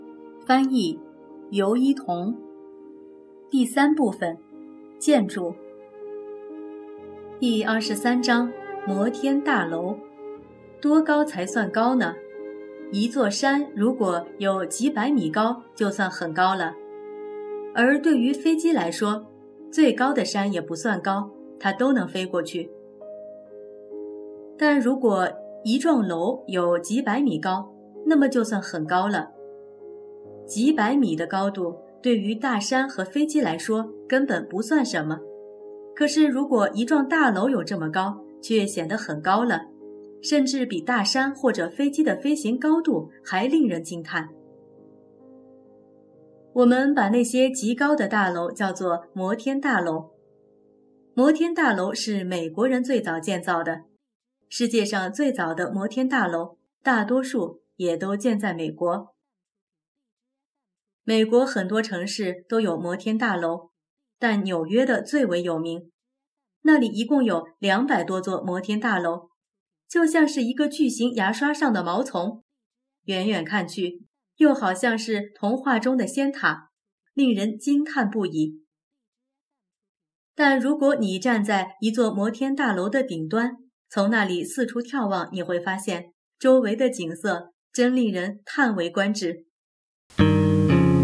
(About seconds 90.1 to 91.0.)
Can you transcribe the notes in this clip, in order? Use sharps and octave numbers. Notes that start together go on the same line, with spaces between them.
G2 D#3
F2 C#3 F3